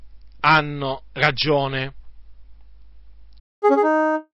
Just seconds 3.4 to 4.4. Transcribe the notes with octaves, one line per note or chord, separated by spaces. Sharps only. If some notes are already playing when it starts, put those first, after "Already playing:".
G#4
C#4
G#4
D#4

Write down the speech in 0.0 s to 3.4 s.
hanno ragione.